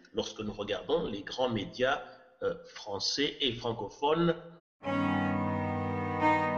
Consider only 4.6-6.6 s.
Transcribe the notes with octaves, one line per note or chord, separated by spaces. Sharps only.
G2 D#3 G3 B3 C#4
D#4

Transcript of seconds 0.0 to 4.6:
lorsque nous regardons les grands médias euh, français et francophones